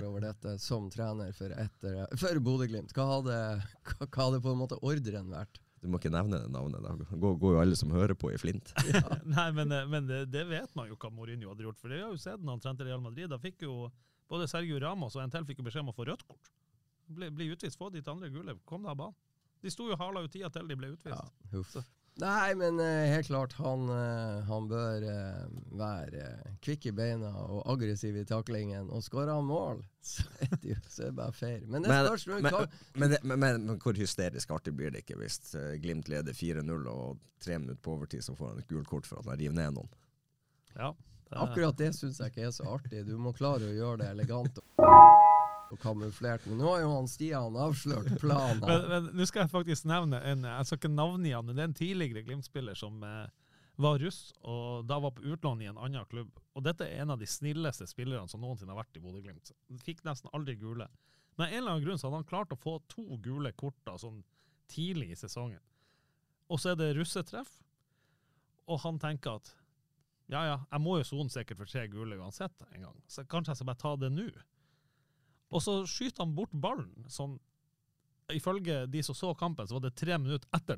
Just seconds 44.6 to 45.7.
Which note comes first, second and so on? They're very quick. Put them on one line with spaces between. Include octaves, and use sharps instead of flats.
D#5 D#6 B5 G#5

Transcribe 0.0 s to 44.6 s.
over dette som trener for, etter, for Bodø-Glimt? Hva, hva, hva hadde på en måte ordren vært? Du må ikke nevne det navnet. Da går, går jo alle som hører på, i flint. Ja. Nei, men, eh, men det, det, vet man jo hva Mourinho hadde gjort. For det har jo sett når han trente Real Madrid. Da fikk jo både Sergio Ramos og en til fikk jo beskjed om å få rødt kort. Bli, bli utvist, få ditt andre gule. Kom deg av banen. De sto jo hala jo tida til de ble utvist. Ja, huff. Nei, men uh, helt klart, han, uh, han bør uh, være kvikk i beina og aggressiv i taklingen. Og skårer han mål, så er det jo så er det bare fair. Men, men, men, men, men, hvor hysterisk artig blir det ikke hvis Glimt leder 4-0 og tre minutter på overtid så får han et gult kort for at han river ned noen? Ja. Akkurat det syns jeg ikke er så artig. Du må klare å gjøre det elegant